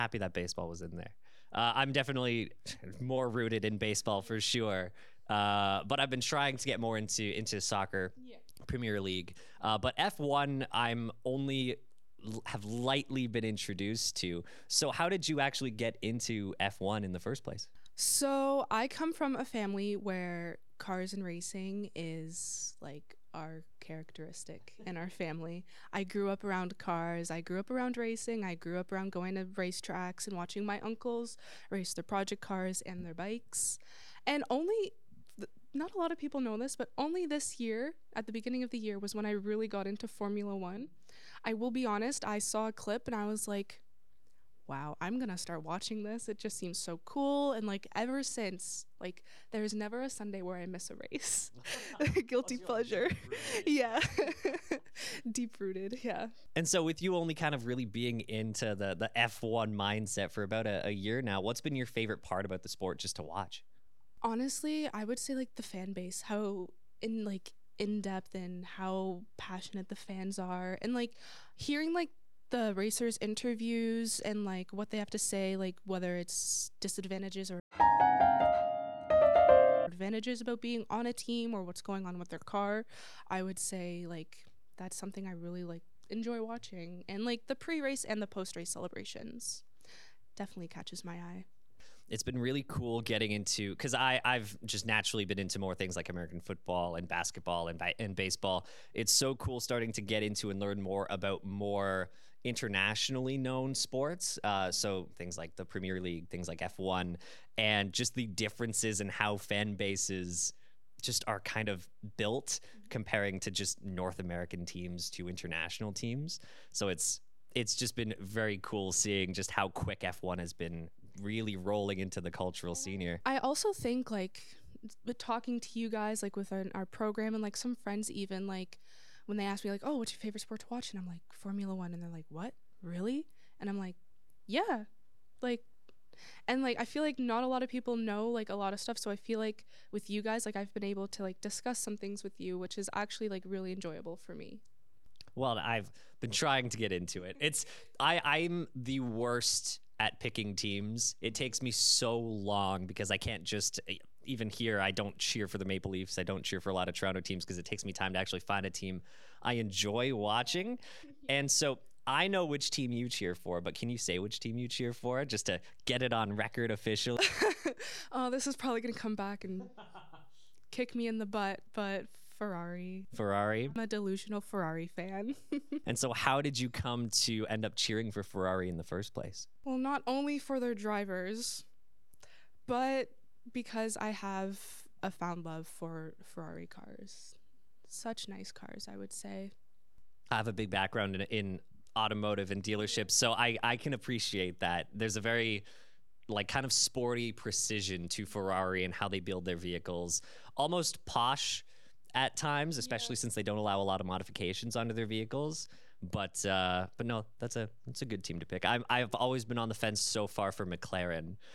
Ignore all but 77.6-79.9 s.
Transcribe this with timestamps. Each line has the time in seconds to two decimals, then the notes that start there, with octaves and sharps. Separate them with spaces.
77.80 G#5 A#5
78.00 F#5 G#5
78.20 F5 G5
78.40 D#5 F5
79.10 D#5
79.21 D5 E5
79.35 D#5 F5
79.48 C5 D5